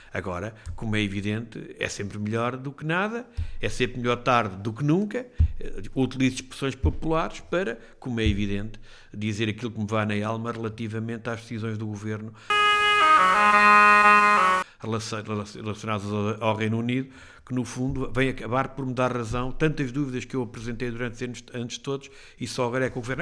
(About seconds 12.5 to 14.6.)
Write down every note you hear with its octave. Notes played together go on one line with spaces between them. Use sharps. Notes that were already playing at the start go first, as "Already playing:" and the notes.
Already playing: G#4
D#4
F#3
G#3
G#3
G#3
G#3
F#3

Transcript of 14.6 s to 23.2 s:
relacionadas ao Reino Unido, que no fundo vem acabar por me dar razão tantas dúvidas que eu apresentei durante anos, anos todos e só agora é que o governo.